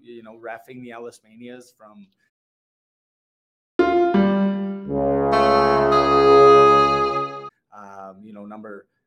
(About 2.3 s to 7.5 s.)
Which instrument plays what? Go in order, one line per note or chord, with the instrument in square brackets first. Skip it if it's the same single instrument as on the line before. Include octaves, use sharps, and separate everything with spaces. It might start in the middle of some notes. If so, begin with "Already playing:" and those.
[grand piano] F4
G3
[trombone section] C#2 C#3
[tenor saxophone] A3
G#4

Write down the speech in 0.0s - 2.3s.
You know, refing the Ellis Manias from,